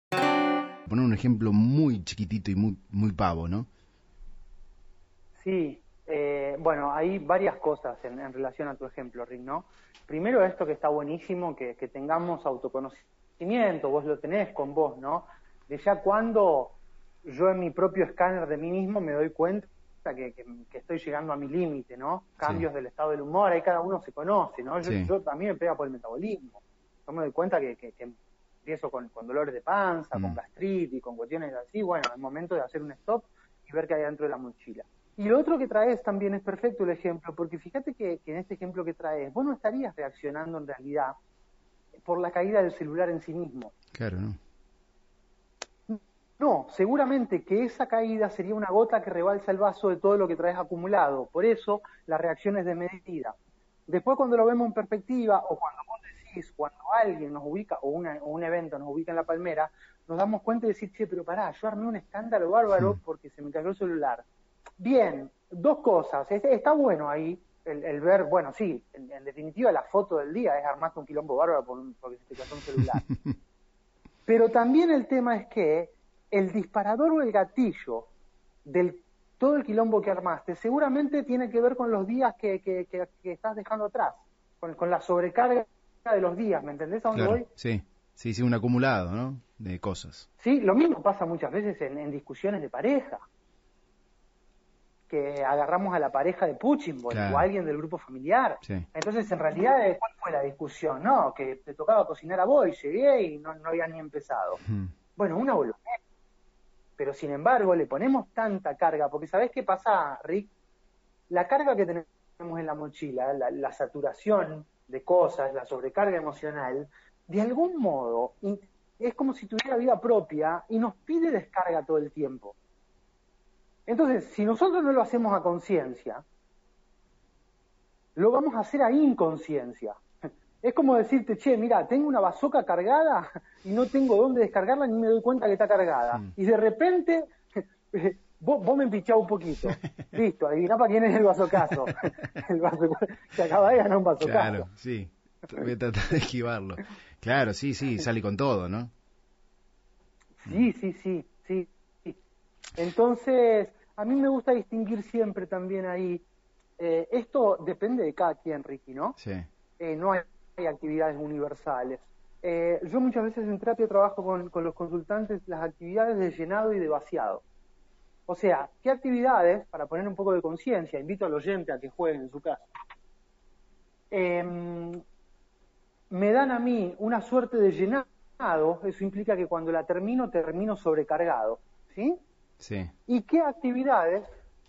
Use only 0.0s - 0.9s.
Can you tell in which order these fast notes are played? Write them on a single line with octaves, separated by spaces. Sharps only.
F#3 C4 D4